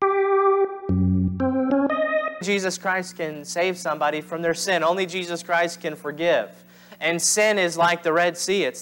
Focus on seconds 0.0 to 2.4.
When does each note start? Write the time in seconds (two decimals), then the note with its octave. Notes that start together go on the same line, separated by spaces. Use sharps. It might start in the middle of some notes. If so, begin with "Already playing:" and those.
0.02 G4
0.89 F#2
1.40 C4
1.71 C#4
1.90 D#5